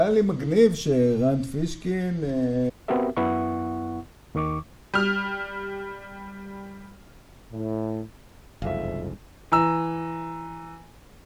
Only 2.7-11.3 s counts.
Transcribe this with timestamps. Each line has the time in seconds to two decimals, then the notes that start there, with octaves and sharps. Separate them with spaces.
2.88 B3 C4 F#4 G4 A#4 E5
3.17 F#2 B3 E4 F#5 C#6
4.35 D#2 D#3 C#6 D6
4.94 G3 F6
7.51 A2
8.62 F#1 C2 F2 G#2 E5 F5
9.52 E3 A#5 E6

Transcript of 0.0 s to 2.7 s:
היה לי מגניב שרנד פישקין,